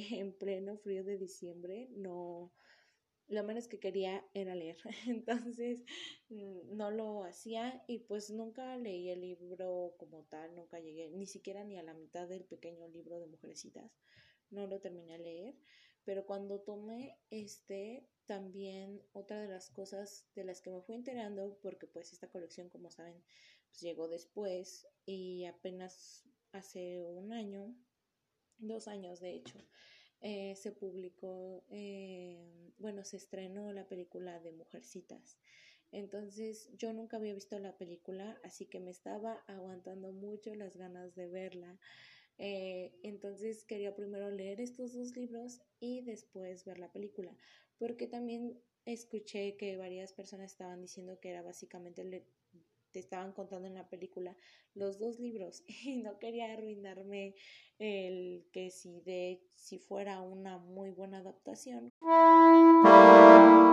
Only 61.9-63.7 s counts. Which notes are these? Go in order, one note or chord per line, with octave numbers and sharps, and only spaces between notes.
E4
G3 A3 A#3 E4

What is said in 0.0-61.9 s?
en pleno frío de diciembre, no, lo menos que quería era leer. Entonces mm, no lo hacía y pues nunca leí el libro como tal, nunca llegué ni siquiera ni a la mitad del pequeño libro de Mujercitas. No lo terminé a leer, pero cuando tomé este también otra de las cosas de las que me fui enterando porque pues esta colección como saben pues llegó después y apenas hace un año, dos años de hecho, eh, se publicó, eh, bueno, se estrenó la película de Mujercitas. Entonces yo nunca había visto la película, así que me estaba aguantando mucho las ganas de verla. Eh, entonces quería primero leer estos dos libros y después ver la película, porque también escuché que varias personas estaban diciendo que era básicamente te estaban contando en la película los dos libros y no quería arruinarme el que si de si fuera una muy buena adaptación